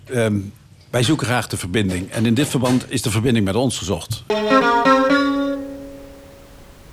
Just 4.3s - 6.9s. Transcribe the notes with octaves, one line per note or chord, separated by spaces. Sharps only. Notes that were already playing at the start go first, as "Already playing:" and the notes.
Already playing: G#3
C4
A#3
C4
C#4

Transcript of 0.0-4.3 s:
Ehm, wij zoeken graag de verbinding. En in dit verband is de verbinding met ons gezocht.